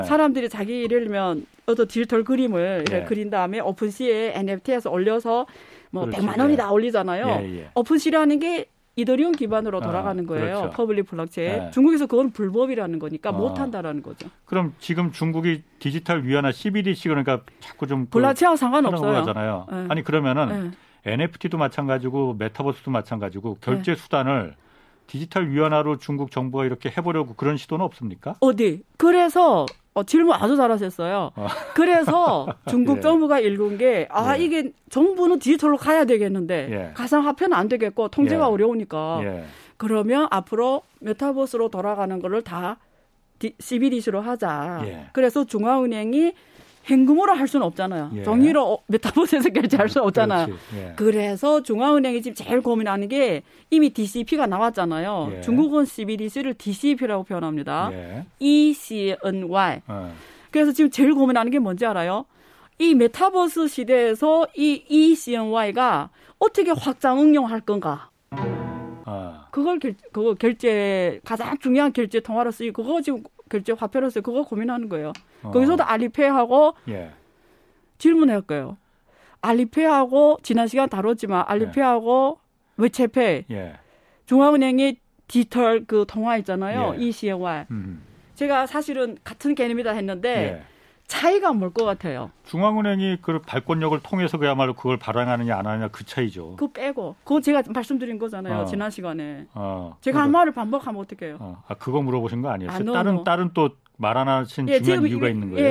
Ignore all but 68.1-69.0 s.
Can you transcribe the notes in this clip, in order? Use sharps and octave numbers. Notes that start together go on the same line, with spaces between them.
C#3
G3
A#2
B2
E2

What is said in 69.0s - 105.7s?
어. 그걸 결, 그거 결제 가장 중요한 결제 통화로 쓰이고 그거 지금 결제 화폐로 쓰고 그거 고민하는 거예요. 어. 거기서도 알리페이하고 예. 질문할거예요 알리페이하고 지난 시간 다뤘지만 알리페이하고 예. 외채페이 예. 중앙은행이 디지털 그 통화 있잖아요. 예. ECNY. 음. 제가 사실은 같은 개념이다 했는데 예. 차이가 뭘 것 같아요. 중앙은행이 그 발권력을 통해서 그야말로 그걸 발행하느냐 안 하느냐 그 차이죠. 그거 빼고 그거 제가 말씀드린 거잖아요. 어. 지난 시간에. 어. 제가 한 말을 반복하면 어떡해요. 어. 아 그거 물어보신 거 아니었어요? 아, 다른 다른 또 말 안 하신 예, 중요한 이유가 있는 거예요?